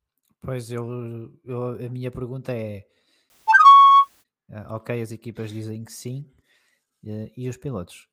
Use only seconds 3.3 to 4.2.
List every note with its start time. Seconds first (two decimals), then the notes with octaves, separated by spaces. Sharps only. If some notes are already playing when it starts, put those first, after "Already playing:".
3.48 A5
3.53 G6
3.59 D#6
3.64 C#6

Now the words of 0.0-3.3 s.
Pois eu, eu a minha pergunta é